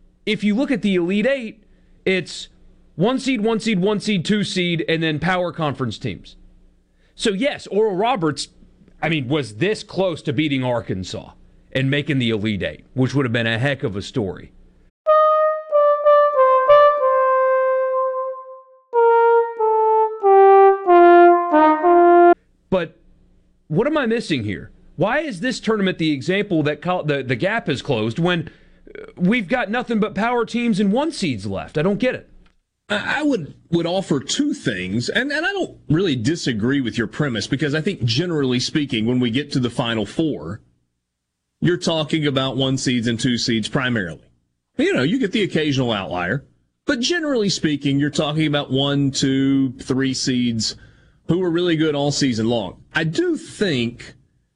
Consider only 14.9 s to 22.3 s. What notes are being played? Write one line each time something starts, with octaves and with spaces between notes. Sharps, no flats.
D#5
D5
D5
C5
D5
C5
A#4
A4
G4
F4
D#4
F4